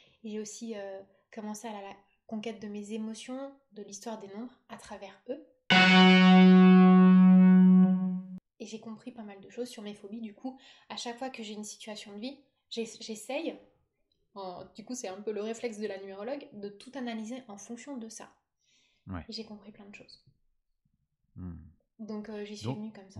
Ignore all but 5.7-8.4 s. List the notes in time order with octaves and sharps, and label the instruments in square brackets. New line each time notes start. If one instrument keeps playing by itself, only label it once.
[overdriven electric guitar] F#3 F#5